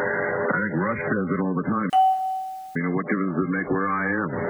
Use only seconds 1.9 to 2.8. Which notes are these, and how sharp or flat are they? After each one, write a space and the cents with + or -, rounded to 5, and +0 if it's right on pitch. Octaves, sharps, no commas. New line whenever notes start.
F#5 +40